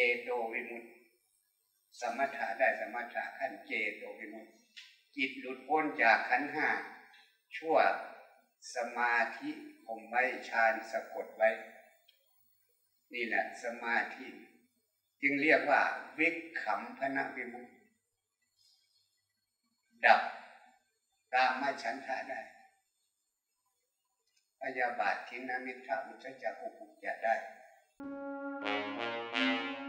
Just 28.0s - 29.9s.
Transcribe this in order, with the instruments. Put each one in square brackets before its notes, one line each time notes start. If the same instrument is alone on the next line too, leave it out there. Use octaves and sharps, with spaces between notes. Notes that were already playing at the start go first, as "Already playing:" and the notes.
Already playing: [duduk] C#4
[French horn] G#2
A#2
[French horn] A#2 [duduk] C4
[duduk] C#4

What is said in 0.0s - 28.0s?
โตวิมุตติสมถะได้สมถะขั้นเจโตวิมุตติจิตหลุดพ้นจากขันห้าชั่วสมาธิผมไว้ฌานสะกดไว้นี่แหละสมาธิจึงเรียกว่าวิขำพนะวิมุตติดับตามมาฉันทะได้พยาบาททินามิทะอุจจะอุปุจะได้